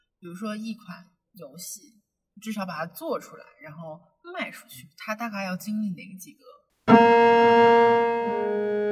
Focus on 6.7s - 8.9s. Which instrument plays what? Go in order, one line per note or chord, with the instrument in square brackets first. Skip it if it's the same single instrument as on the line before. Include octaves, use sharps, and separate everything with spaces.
[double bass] A#3
G#3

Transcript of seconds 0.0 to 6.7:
比如说一款游戏，至少把它做出来，然后卖出去，它大概要经历哪几个